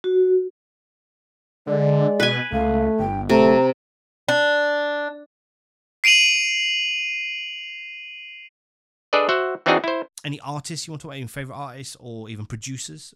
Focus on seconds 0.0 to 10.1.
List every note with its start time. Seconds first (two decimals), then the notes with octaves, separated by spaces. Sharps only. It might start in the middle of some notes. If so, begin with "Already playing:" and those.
0.04 F#4
1.67 D3 G#3 D5
2.20 B2 B4 G#5
2.52 C#2 A3 F5
2.99 G1 G5
3.29 D1 C3 A3 A#5
4.28 D4
6.04 C7 D7 D#7 F7 F#7
9.13 D4 G#4 A4 B4 D5 D#5
9.29 F#4 C5 E5 F#5
9.66 E3 C4 D4 D#4 F#4 G#4
9.84 E4 C5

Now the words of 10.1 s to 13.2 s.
Any artists you want to talk about, your favorite artists or even producers?